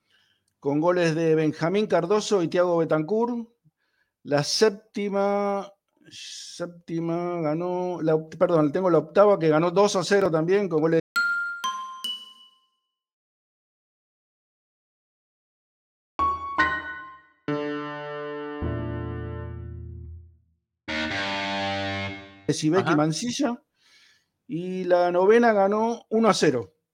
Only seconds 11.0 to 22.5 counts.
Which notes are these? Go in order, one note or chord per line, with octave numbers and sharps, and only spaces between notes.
F6
C6
F#7
C#6
C6 F#6 A#6 B6
D3
E2 A#2 A3
D#2
G2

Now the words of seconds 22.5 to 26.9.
de Sibek y. Mancilla. Y la novena ganó 1 a 0,